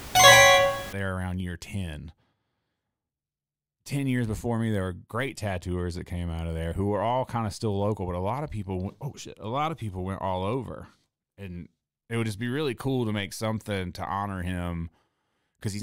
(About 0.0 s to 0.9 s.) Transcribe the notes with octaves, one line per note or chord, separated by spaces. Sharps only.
C#5 F#5 G5 B5 C6